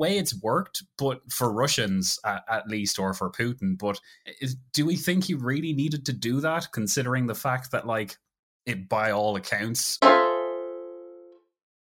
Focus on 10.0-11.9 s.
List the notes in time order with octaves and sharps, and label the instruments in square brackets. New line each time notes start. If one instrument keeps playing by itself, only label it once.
[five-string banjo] F4 G#4 A4 C5 E5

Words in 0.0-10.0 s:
way, it's worked, but for Russians at, least, or for Putin. But is, do we think he really needed to do that, considering the fact that, like, it, by all accounts,